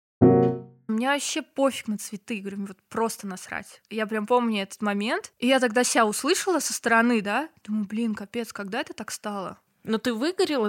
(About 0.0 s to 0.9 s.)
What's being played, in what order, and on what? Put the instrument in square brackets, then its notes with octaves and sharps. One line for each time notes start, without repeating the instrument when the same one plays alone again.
[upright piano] C3 F#3 A#3